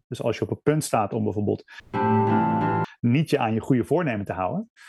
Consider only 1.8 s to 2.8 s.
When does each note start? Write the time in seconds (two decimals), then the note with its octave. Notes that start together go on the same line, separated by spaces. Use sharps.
1.94 A2 C3 G3 D4 G4
2.27 E3 G3 D4 F4
2.61 E3 G3 D4 F4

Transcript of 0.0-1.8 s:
Dus als je op het punt staat om bijvoorbeeld